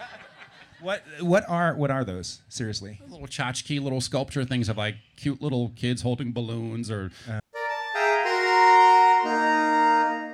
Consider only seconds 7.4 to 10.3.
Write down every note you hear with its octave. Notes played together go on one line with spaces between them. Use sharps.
A#4 D5
A5
G#4 E5 F5 G5 A#5 D#6
F#4 A#4 A#5 C6
A#3 D#4 A#5